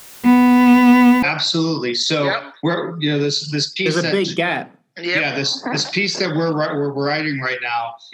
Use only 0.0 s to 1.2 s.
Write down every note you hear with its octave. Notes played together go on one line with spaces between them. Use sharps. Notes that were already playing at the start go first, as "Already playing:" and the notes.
B3